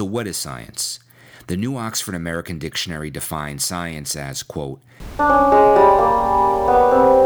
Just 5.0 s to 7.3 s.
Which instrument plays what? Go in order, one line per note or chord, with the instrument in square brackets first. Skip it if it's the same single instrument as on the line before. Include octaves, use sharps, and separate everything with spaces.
[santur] D4
C#4
G#3
G3
A#3
B3
C4